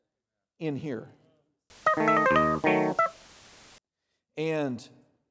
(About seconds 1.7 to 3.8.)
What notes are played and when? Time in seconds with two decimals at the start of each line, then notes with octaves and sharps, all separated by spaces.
1.86 D#5
1.97 D#3 A3
2.08 E5
2.17 D#5
2.26 C5
2.31 D#2
2.36 D#5
2.64 D#3 F#3 A3
2.99 E5